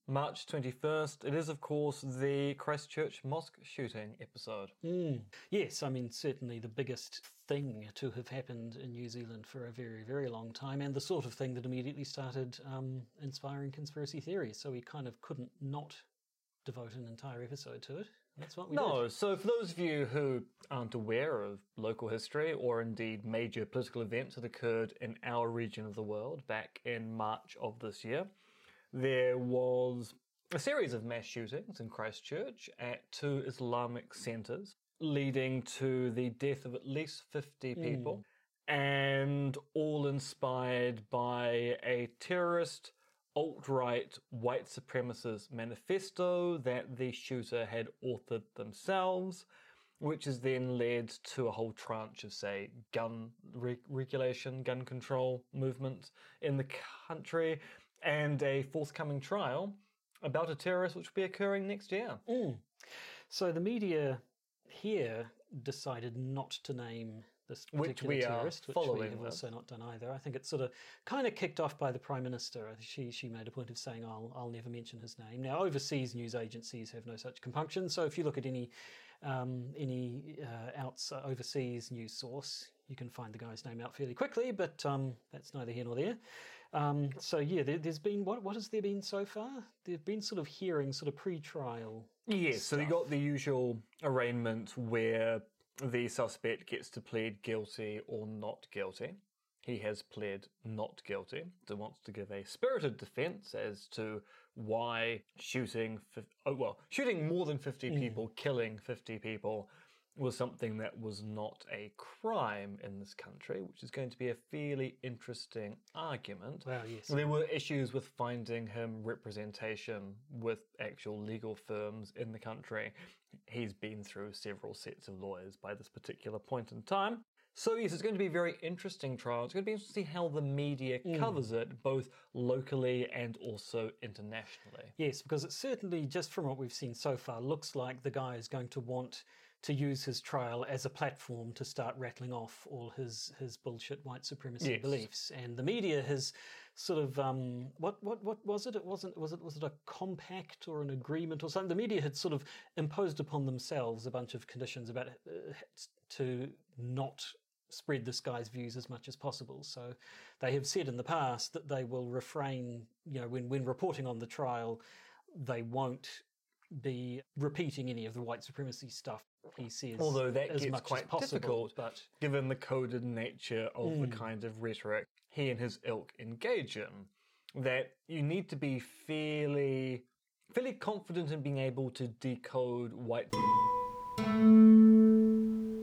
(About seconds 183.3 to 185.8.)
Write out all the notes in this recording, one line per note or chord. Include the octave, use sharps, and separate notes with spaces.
B4
A3